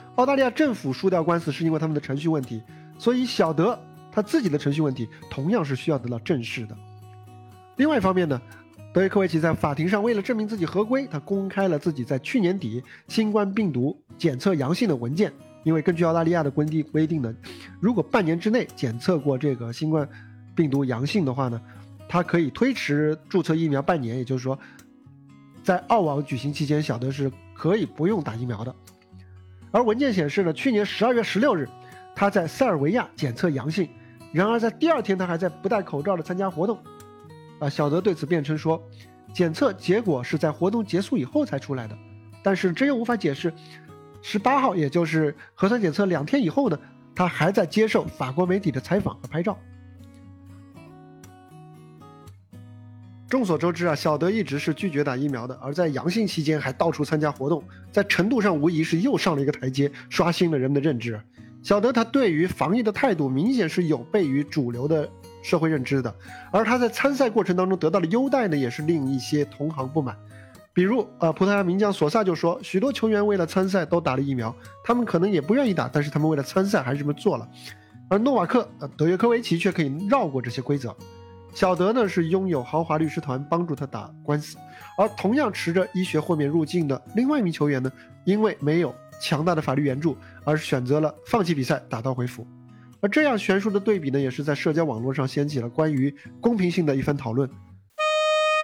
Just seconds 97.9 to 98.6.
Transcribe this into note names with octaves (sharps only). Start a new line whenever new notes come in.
D#5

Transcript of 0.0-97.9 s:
澳大利亚政府输掉官司是因为他们的程序问题，所以小德他自己的程序问题同样是需要得到正视的。另外一方面呢，德约科维奇在法庭上为了证明自己合规，他公开了自己在去年底新冠病毒检测阳性的文件。因为根据澳大利亚的规定规定呢，如果半年之内检测过这个新冠病毒阳性的话呢，他可以推迟注册疫苗半年，也就是说。在澳网举行期间，小德是可以不用打疫苗的。而文件显示呢，去年十二月十六日，他在塞尔维亚检测阳性，然而在第二天他还在不戴口罩的参加活动。啊，小德对此辩称说，检测结果是在活动结束以后才出来的。但是这又无法解释，十八号，也就是核酸检测两天以后呢，他还在接受法国媒体的采访和拍照。众所周知啊，小德一直是拒绝打疫苗的，而在阳性期间还到处参加活动，在程度上无疑是又上了一个台阶，刷新了人们的认知。小德他对于防疫的态度明显是有悖于主流的社会认知的，而他在参赛过程当中得到的优待呢，也是令一些同行不满。比如，呃，葡萄牙名将索萨就说，许多球员为了参赛都打了疫苗，他们可能也不愿意打，但是他们为了参赛还是这么做了。而诺瓦克呃德约科维奇却可以绕过这些规则。小德呢是拥有豪华律师团帮助他打官司，而同样持着医学豁免入境的另外一名球员呢，因为没有强大的法律援助，而选择了放弃比赛，打道回府。而这样悬殊的对比呢，也是在社交网络上掀起了关于公平性的一番讨论。